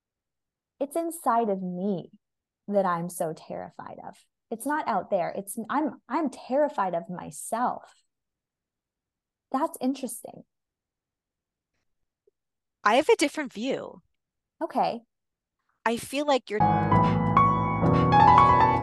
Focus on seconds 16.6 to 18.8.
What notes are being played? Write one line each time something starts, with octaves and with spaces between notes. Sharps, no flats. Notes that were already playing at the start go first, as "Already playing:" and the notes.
Already playing: G#1 G#2 E3 F#5 G#5
B1 A2 E3 B5
C#6
F#1 E2 B2
G#5
A5
B5
C#6
B5
A5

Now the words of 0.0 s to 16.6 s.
it's inside of me that i'm so terrified of. It's not out there. It's i'm i'm terrified of myself. That's interesting. I have a different view. Okay. I feel like you're